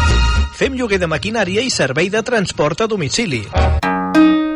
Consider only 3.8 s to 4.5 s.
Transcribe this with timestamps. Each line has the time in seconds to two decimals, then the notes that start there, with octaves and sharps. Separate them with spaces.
3.83 F#2
4.14 D#4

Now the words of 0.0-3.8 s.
Fem lloguer de maquinària i servei de transport a domicili.